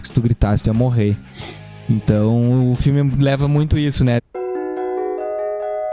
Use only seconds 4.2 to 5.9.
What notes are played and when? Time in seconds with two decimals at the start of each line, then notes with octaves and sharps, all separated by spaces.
4.35 F#4 B4 F#5
4.55 D#4
4.76 F#4 B4 F#5
4.97 G#4
5.18 D#5 F#5
5.39 G#4
5.60 D#5 F#5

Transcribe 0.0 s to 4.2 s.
Se tu gritasse, tu ia morrer. Então o filme leva muito isso, né?